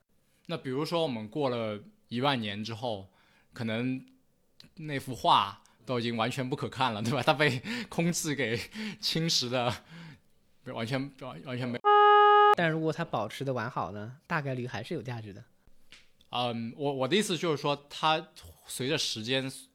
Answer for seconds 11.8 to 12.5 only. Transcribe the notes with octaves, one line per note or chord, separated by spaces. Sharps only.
G#4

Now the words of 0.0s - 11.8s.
那比如说，我们过了一万年之后，可能那幅画都已经完全不可看了，对吧？它被空气给侵蚀的，完全完完全没。